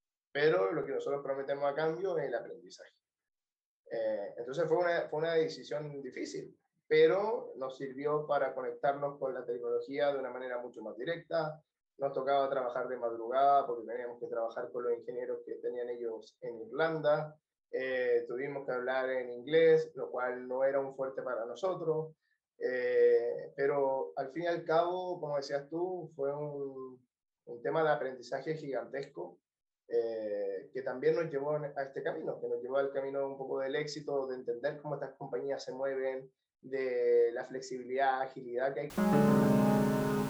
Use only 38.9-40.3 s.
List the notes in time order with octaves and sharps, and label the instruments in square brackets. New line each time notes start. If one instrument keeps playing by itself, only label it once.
[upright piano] F#3 [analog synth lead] G#3
[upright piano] D3
C3
C3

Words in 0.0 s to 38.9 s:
Pero lo que nosotros prometemos a cambio es el aprendizaje. Eh, entonces fue una, fue una decisión difícil, pero nos sirvió para conectarnos con la tecnología de una manera mucho más directa, nos tocaba trabajar de madrugada porque teníamos que trabajar con los ingenieros que tenían ellos en Irlanda. Eh, tuvimos que hablar en inglés, lo cual no era un fuerte para nosotros. Eh, pero al fin y al cabo, como decías tú, fue un, un tema de aprendizaje gigantesco eh, que también nos llevó a este camino, que nos llevó al camino un poco del éxito, de entender cómo estas compañías se mueven, de la flexibilidad, agilidad que hay